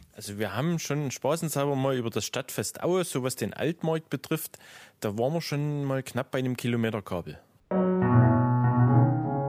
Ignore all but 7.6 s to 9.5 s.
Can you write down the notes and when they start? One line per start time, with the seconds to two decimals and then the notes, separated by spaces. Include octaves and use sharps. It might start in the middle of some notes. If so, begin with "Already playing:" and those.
7.71 F#3
8.02 B2
8.12 A2
8.22 B2
8.64 B2
8.79 B2
8.87 C#3
8.94 D#3
9.24 C#3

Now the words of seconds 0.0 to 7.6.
Also wir haben schon spaßenshalber mal über das Stadtfest Aue, so was den Altmarkt betrifft, da waren wir schon mal knapp bei einem Kilometer Kabel